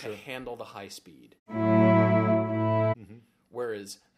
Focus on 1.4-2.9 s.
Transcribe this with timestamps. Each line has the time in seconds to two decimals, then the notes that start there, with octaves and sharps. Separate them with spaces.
1.50 A2 F#3 A3 E4
2.47 A2 A3 E4